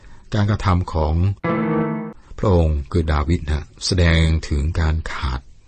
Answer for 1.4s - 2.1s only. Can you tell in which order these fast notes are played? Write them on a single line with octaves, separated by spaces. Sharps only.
E3 A3 D#3